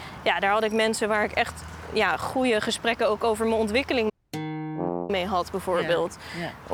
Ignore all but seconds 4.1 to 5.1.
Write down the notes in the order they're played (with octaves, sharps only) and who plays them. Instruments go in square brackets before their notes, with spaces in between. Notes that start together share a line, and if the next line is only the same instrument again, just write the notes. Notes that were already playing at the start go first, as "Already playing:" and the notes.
[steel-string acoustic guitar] D#3
[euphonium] F2